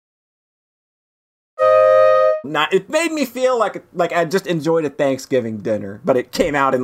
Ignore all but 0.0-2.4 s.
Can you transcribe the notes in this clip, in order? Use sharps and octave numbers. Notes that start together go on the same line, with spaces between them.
C5 D#5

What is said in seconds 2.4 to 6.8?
not. It made me feel like like I just enjoyed a Thanksgiving dinner, but it came out in